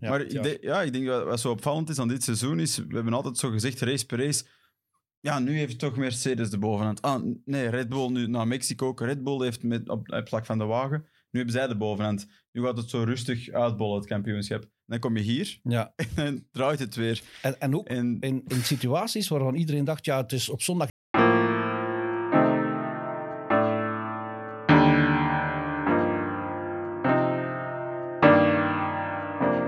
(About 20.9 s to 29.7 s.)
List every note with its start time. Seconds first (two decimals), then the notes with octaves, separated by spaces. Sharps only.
21.14 A2 F3 A#3
22.32 C3 D#3 A3 C4 D#4
23.50 A2 A3 D4
24.69 D#2 D3 G3
25.86 G2 F3 A#3 D#4
27.04 C3 F3 C4 D#4
28.22 G2 D#3 A#3 D4
29.40 F2 C3 F3 A#3 D4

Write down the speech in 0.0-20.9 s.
Ja. maar ik, denk- ja, ik denk wat, wat zo opvallend is aan dit seizoen is, we hebben altijd zo gezegd, race per race, ja, nu heeft toch Mercedes de bovenhand. Ah, nee, Red Bull nu naar Mexico ook. Red Bull heeft met, op, op vlak van de wagen, nu hebben zij de bovenhand. Nu gaat het zo rustig uitbollen, het kampioenschap. Dan kom je hier Ja. en dan draait het weer. En, en ook En in, in situaties waarvan iedereen dacht, ja, het is, op zondag